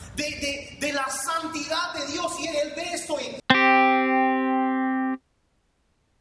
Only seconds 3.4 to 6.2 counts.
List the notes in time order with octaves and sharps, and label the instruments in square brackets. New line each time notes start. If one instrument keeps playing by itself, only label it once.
[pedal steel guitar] C4 G4